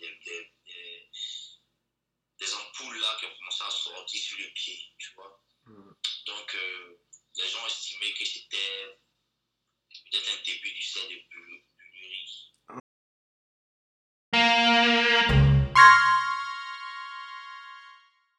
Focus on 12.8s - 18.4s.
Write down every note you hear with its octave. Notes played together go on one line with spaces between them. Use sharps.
A#3
C#2
C6 C#6 F6 G#6 A#6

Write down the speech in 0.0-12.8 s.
des, des, des, des ampoules là qui ont commencé à sortir sur le pied, tu vois. Mm. Donc, euh, les gens estimaient que c'était peut-être un début du sein de Burundi.